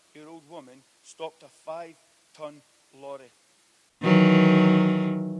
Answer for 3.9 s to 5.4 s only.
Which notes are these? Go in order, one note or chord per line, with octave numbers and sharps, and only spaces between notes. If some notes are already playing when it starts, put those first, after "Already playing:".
D#3 E3 F#3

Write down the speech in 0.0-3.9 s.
year old woman stopped a five ton lorry.